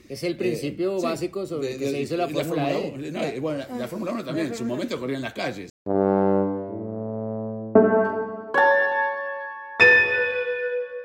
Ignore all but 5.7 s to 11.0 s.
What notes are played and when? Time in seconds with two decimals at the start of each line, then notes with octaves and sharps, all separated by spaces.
5.87 G2
6.70 A2
7.75 A3
8.54 C#5 A5
9.80 B4 A6 D#7